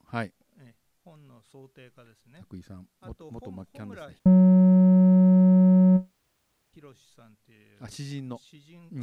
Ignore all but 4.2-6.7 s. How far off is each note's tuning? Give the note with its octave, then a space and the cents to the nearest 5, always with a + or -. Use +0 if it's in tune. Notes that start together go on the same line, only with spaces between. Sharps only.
F#3 +0